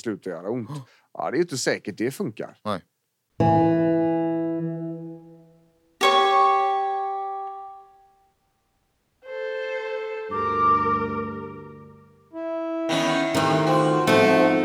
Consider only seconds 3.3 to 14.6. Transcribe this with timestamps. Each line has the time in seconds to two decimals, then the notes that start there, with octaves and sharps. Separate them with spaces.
3.40 E3
6.01 G4 C#5 C#6
9.25 A4 C5
10.31 D2 G2 A#4 D6
12.33 E4
12.89 D#3 B3 C#4
13.35 C3 D#3 A3
13.67 F4 F#4 C5
14.07 G#2 F3 A3 C4 D#4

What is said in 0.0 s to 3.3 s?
sluta göra ont. Ja, det är inte säkert det funkar. Nej.